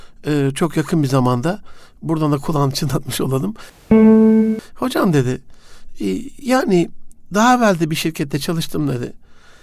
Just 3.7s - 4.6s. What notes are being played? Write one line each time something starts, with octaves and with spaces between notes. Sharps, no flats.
A3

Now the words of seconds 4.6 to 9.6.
Hocam dedi e, yani daha evvel de bir şirkette çalıştım dedi.